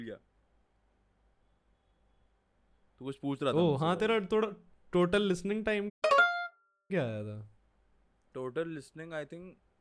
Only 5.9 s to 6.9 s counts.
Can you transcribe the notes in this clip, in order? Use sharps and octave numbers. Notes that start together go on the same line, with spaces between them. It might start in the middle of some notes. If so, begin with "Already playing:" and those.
D#5
C#5
F5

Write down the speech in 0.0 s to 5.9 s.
गया। तू कुछ पूछ रहा था ओ हाँ तेरा थोड़ा टोटल लिसनिंग टाइम